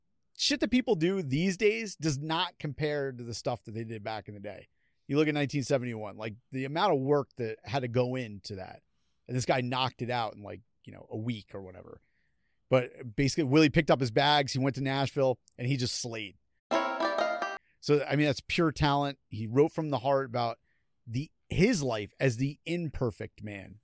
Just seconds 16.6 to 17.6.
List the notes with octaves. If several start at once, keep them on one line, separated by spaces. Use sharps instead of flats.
C4 E4 A#4 C#5
E4 G4 D5
D#5 F5
G4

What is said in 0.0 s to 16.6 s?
shit that people do these days does not compare to the stuff that they did back in the day. You look at 1971, like the amount of work that had to go into that. And this guy knocked it out in like, you know, a week or whatever. But basically, Willie picked up his bags. He went to Nashville and he just slayed.